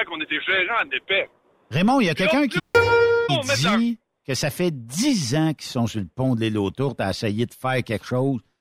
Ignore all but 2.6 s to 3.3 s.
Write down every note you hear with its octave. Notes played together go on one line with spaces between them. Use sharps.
A#4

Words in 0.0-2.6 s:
qu'on était gérant en épais. Raymond, il y a quelqu'un qui